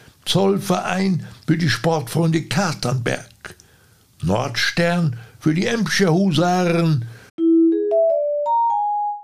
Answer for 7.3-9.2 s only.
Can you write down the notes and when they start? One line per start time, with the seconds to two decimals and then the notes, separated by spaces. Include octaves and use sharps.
7.38 E4
7.72 G#4
7.91 E5
8.10 D5
8.46 A#5
8.70 G#5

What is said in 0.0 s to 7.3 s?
Zollverein für die Sportfreunde Katernberg. Nordstern für die Emscher Husaren